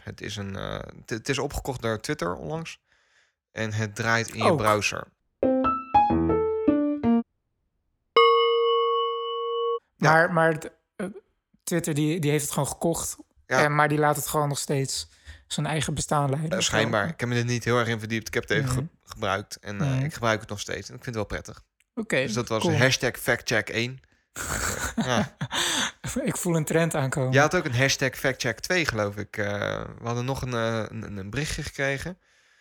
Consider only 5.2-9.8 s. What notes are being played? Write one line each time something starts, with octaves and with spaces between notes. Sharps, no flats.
C4
E6
G#5
E2
A4
D4
A#3
A#4 C#6 F#7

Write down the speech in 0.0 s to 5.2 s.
Het is, een, eh, het- is opgekocht door Twitter onlangs. En het draait in je browser.